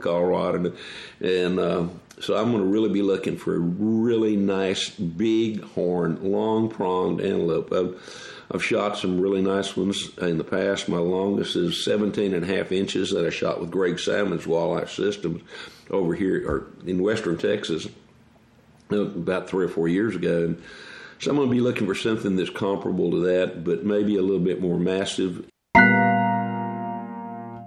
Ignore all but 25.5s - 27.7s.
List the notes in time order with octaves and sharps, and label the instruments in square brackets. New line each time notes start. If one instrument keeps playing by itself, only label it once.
[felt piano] A#2 A#5 [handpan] G3 B3 [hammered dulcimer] F5 [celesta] F#6 B6 C7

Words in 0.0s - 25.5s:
Colorado, and, and uh, so I'm going to really be looking for a really nice big horn, long pronged antelope. I've, I've shot some really nice ones in the past. My longest is 17 and a half inches that I shot with Greg Salmon's Wildlife Systems over here or in western Texas uh, about three or four years ago. And so I'm going to be looking for something that's comparable to that, but maybe a little bit more massive